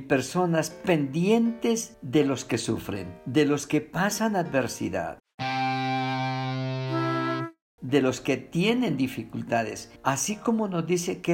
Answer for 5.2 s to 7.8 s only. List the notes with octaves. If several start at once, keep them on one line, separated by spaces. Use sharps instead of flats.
C3 G4 G5
E4